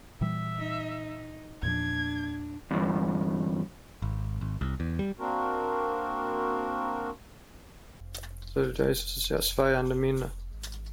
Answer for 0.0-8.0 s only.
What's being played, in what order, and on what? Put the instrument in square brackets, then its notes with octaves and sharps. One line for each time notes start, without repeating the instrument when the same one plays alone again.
[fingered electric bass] A#2 E3 G3 [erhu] E5
[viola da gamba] D#4
[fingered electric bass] E2 A#2 F3 [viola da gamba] D4 [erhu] G#6
[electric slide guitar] E2 G2
[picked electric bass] G#1
G#1
C2
E2
G3
[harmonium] A#3 C4 D4 F#4 A#4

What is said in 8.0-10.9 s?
Så det är så att säga svajande minne.